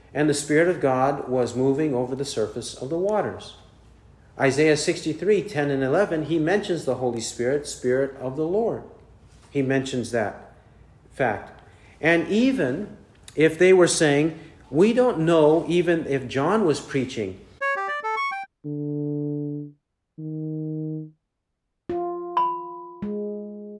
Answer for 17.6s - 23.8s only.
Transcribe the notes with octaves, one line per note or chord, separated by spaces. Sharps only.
C#5
G4
D5
A4
C#6
G5
D3
D#3
F4
B5
G#3